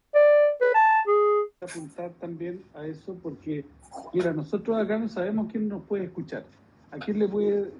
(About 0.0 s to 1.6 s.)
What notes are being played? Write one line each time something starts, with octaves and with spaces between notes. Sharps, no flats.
D5
B4
A5
G#4